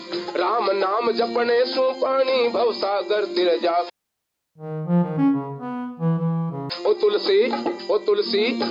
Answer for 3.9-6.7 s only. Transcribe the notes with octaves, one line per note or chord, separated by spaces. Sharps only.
D#3
F3
D#3
C#4
C#3
B3
E3
E3
C#3